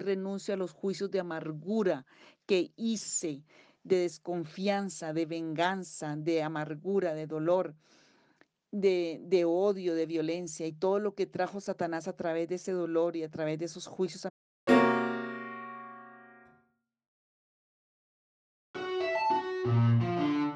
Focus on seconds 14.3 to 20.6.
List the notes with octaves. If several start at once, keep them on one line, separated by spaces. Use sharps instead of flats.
C3 A#3 F#4 C#5
F#4
E5
A5
F#4
A#2
F3
D3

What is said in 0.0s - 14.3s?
renuncio a los juicios de amargura que hice, de desconfianza, de venganza, de amargura, de dolor de, odio, de violencia y todo lo que trajo Satanás a través de ese dolor y a través de esos juicios a